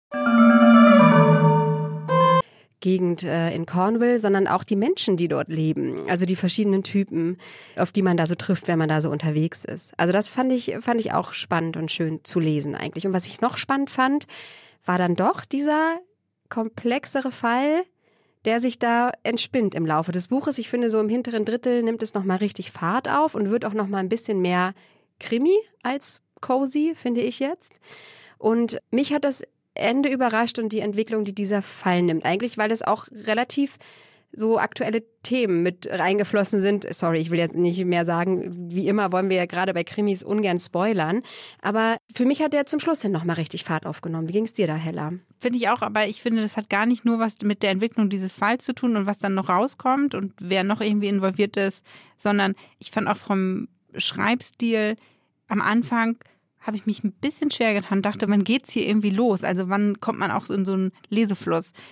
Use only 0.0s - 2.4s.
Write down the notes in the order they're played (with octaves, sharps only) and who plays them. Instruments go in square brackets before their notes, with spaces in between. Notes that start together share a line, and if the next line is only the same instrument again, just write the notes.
[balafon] B3 [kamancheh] D5
[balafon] A#3
A3
B3
A#3
A3
G#3
E3
D#3
D#3
[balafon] E3 [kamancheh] C5
[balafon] F3